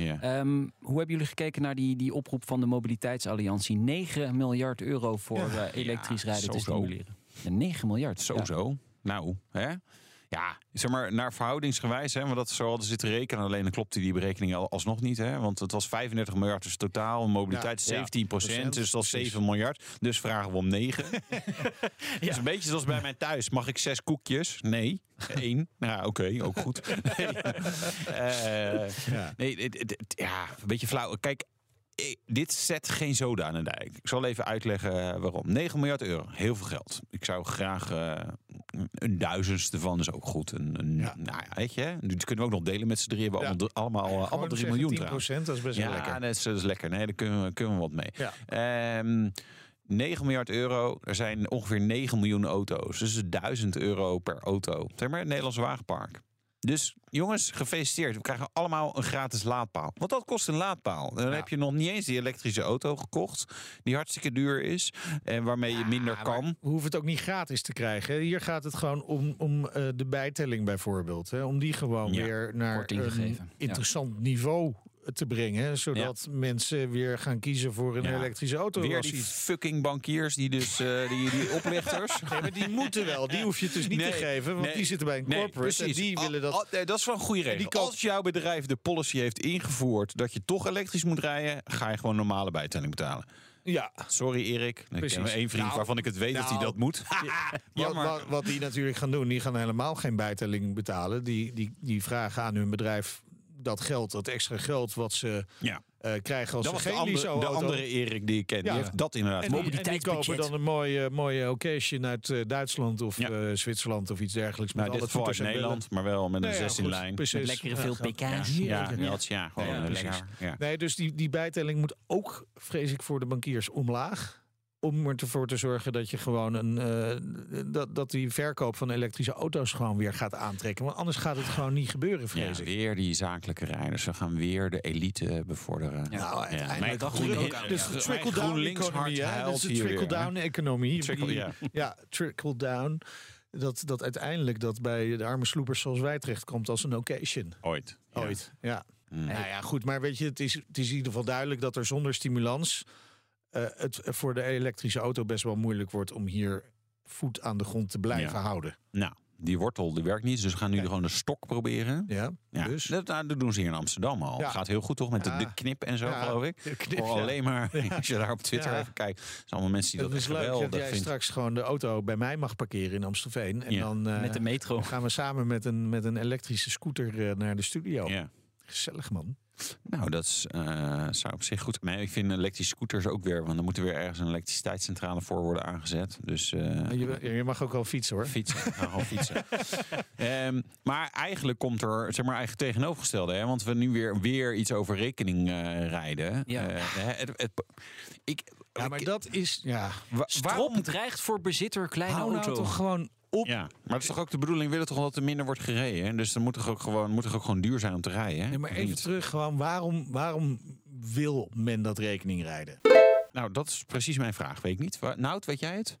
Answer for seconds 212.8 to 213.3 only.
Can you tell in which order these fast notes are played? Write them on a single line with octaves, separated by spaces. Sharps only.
A4 C5 E5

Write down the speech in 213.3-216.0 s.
Nou, dat is precies mijn vraag. Weet ik niet. Nout, weet jij het?